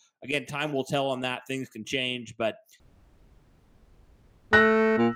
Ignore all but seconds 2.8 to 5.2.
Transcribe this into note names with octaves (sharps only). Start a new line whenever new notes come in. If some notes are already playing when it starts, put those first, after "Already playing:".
A3 E6 F#6 A#6
A#2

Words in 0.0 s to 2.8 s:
Again, time will tell on that. Things can change, but